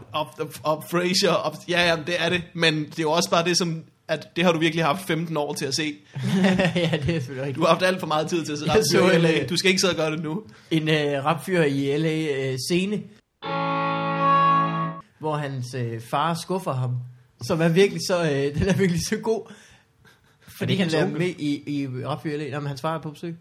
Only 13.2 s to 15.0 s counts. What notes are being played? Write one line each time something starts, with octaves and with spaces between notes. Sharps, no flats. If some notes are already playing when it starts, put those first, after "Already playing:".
E3 C#4 A4
C#5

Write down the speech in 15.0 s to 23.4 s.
hvor hans øh, far skuffer ham. Som er virkelig så, øh, den er virkelig så god. Fordi ikke han onkel? med i, i rapfyr i LA. Nå, men hans far er på besøg.